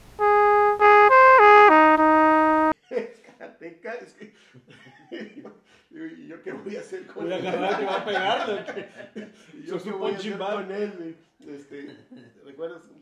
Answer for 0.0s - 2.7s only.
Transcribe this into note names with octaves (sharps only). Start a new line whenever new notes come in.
G#4
G#4
C5
G#4
D#4
D#4